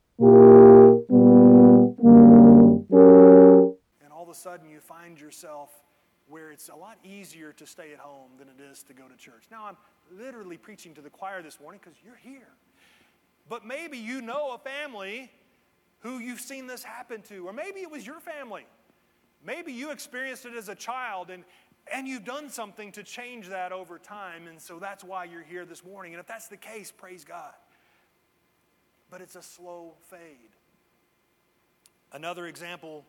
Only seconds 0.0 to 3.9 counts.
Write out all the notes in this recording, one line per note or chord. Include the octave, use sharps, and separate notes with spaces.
A#2 A#3 E4 G4 A#4
A#2 G3 B3
F#2 D3 G3 A#3
F#3 C#4 G4 A#4